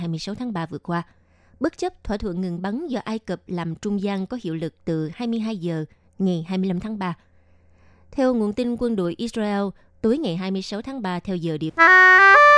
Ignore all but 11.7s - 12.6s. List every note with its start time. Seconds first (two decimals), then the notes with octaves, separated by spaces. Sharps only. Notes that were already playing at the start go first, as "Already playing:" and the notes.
11.79 E4
11.87 F#4
12.19 G4
12.35 D5